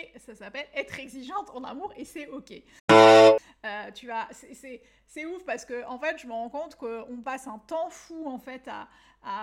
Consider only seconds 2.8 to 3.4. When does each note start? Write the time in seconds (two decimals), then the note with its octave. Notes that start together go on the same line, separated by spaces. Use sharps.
2.89 A2